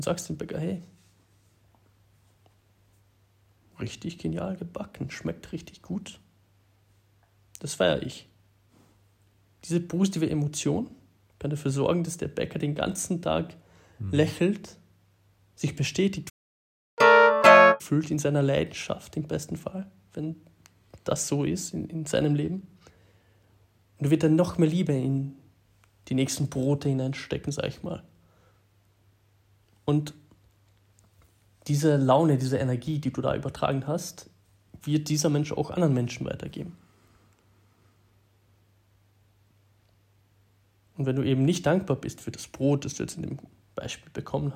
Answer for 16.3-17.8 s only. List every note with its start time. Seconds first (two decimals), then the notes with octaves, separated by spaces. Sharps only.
17.00 A3 A#4 D5
17.44 F3 A3 C#5 D#5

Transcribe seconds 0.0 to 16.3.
sagst dem Bäcker, hey, richtig genial gebacken, schmeckt richtig gut. Das feiere ich. Diese positive Emotion kann dafür sorgen, dass der Bäcker den ganzen Tag mhm. lächelt, sich bestätigt